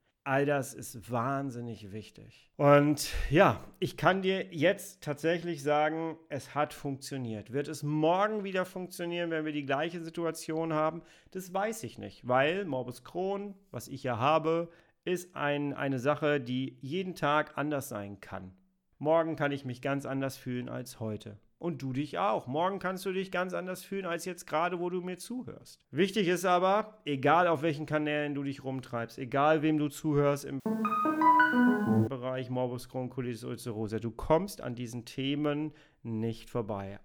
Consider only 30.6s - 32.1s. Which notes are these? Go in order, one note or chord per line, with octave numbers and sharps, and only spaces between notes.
A3
D#6
D#4
B5
F#6
B3
G#3
A2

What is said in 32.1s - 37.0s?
Bereich Morbus Crohn, Colitis ulcerosa, du kommst an diesen Themen nicht vorbei.